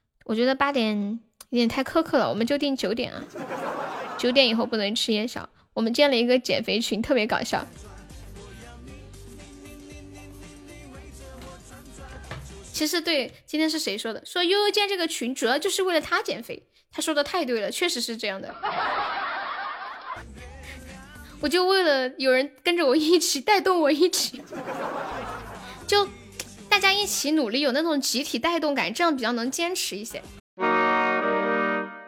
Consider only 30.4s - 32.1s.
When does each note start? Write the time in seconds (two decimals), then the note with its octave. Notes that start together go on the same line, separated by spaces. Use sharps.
30.59 F#3 A#3 D#4
31.21 G3 A#3 D#4